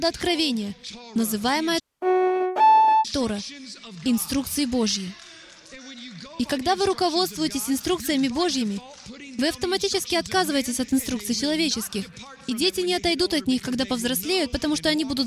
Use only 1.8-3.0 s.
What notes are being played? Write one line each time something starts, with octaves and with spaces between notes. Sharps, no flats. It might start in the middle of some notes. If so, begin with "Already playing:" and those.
F#4
A5